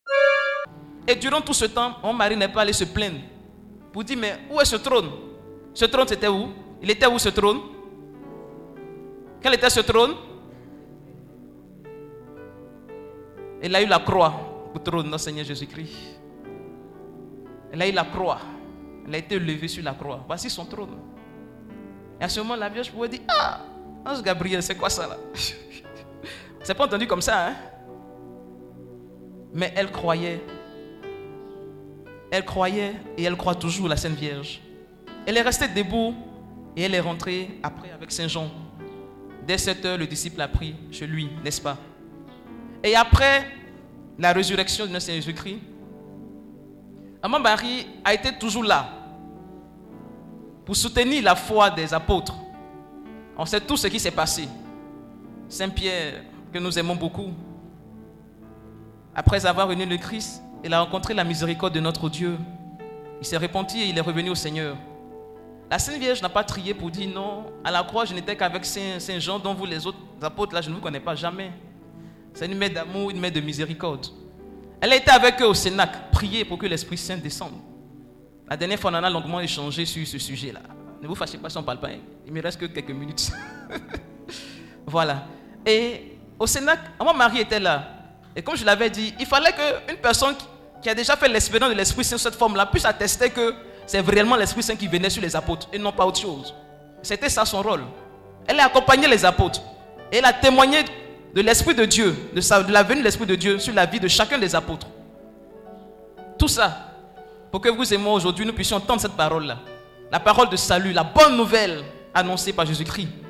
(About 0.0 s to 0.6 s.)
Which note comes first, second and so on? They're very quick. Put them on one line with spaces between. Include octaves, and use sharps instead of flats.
F6 C#5 D6 D5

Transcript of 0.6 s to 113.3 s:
Et durant tout ce temps, maman Marie n'est pas allée se plaindre pour dire, mais où est ce trône? Ce trône, c'était où? Il était où ce trône? Quel était ce trône? Elle a eu la croix pour trône, notre Seigneur Jésus-Christ. Elle a eu la croix. Elle a été levée sur la croix. Voici son trône. Et à ce moment, la Vierge pouvait dire Ah, Ange Gabriel, c'est quoi ça là? C'est pas entendu comme ça, hein? Mais elle croyait. Elle croyait et elle croit toujours la Sainte Vierge. Elle est restée debout et elle est rentrée après avec Saint Jean. Dès cette heure, le disciple a pris chez lui, n'est-ce pas? Et après la résurrection de notre Seigneur Jésus-Christ, Maman Marie a été toujours là pour soutenir la foi des apôtres. On sait tout ce qui s'est passé. Saint Pierre, que nous aimons beaucoup, après avoir réuni le Christ, il a rencontré la miséricorde de notre Dieu. Il s'est repenti et il est revenu au Seigneur. La Sainte Vierge n'a pas trié pour dire non, à la croix, je n'étais qu'avec Saint, Jean, dont vous, les autres apôtres, là, je ne vous connais pas jamais. C'est une mère d'amour, une mère de miséricorde. Elle a été avec eux au Cénac, prier pour que l'Esprit Saint descende. La dernière fois, on en a longuement échangé sur ce sujet-là. Ne vous fâchez pas si on ne parle pas. hein. Il me reste que quelques minutes. voilà. Et au Sénat, mon mari était là. Et comme je l'avais dit, il fallait qu'une personne qui a déjà fait l'expérience de l'Esprit Saint sous cette forme-là puisse attester que c'est réellement l'Esprit Saint qui venait sur les apôtres et non pas autre chose. C'était ça son rôle. Elle a accompagné les apôtres. Elle a témoigné de l'Esprit de Dieu, de la venue de l'Esprit de Dieu sur la vie de chacun des apôtres. Tout ça, pour que vous et moi aujourd'hui, nous puissions entendre cette parole-là. La parole de salut, la bonne nouvelle annoncée par Jésus-Christ.